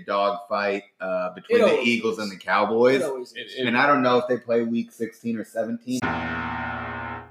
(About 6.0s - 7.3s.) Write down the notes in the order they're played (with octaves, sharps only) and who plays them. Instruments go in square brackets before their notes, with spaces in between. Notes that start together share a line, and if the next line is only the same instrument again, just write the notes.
[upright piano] A#1 E2 A#2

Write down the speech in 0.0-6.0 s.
dogfight uh, between It the Eagles is. and the Cowboys. It It- is. it- and I don't know if they play Week 16 or 17.